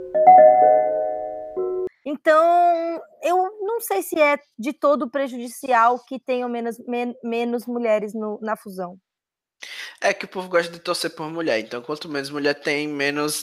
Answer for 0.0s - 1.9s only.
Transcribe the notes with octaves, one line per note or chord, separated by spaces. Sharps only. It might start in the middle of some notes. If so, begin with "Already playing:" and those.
Already playing: F#4 C5
D#5
F#5
D#5
D#4 A4 C5
F#4 A#4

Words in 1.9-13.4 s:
Então, eu não sei se é de todo prejudicial que tenham menos, men menos mulheres no, na fusão. É que o povo gosta de torcer por mulher, então quanto menos mulher tem, menos